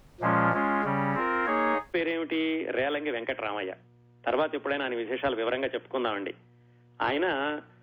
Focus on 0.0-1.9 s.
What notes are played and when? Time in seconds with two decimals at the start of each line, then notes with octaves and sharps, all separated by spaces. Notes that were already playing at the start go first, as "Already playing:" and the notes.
0.21 A#2 F3 G#3 C#4 F4
0.52 G#3 C#4 F4
0.83 C#3 G3 C#4
1.14 C4 F4 A#4
1.46 A#3 D#4 G#4 C#5